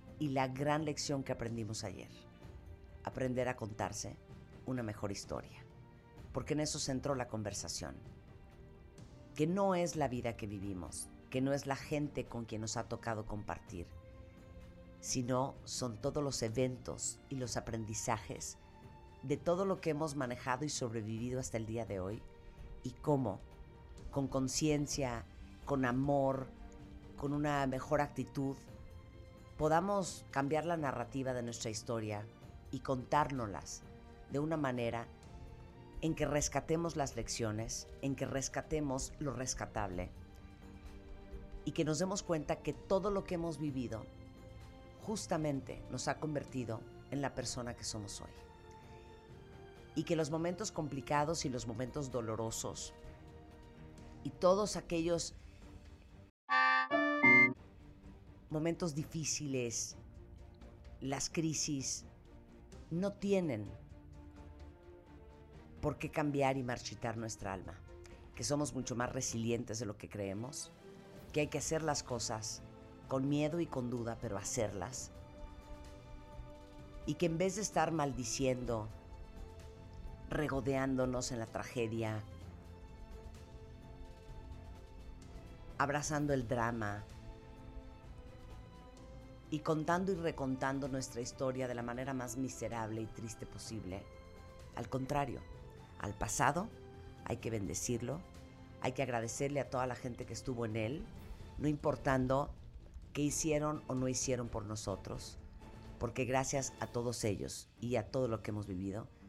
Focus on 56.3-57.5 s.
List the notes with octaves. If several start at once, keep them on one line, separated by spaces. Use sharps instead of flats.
C4 A5 D6
D4 D5 E5
C#2 B2 D5 A#5 C7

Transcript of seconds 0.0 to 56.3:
y la gran lección que aprendimos ayer, aprender a contarse una mejor historia, porque en eso centró la conversación, que no es la vida que vivimos, que no es la gente con quien nos ha tocado compartir, sino son todos los eventos y los aprendizajes de todo lo que hemos manejado y sobrevivido hasta el día de hoy y cómo, con conciencia, con amor, con una mejor actitud, podamos cambiar la narrativa de nuestra historia y contárnoslas de una manera en que rescatemos las lecciones, en que rescatemos lo rescatable y que nos demos cuenta que todo lo que hemos vivido justamente nos ha convertido en la persona que somos hoy. Y que los momentos complicados y los momentos dolorosos y todos aquellos